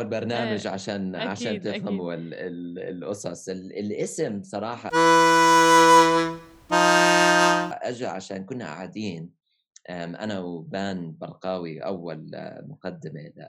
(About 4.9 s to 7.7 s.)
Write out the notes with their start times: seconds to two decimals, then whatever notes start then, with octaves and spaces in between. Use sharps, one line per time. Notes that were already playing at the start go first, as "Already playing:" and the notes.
4.93 E3 B4
6.72 F3 D#4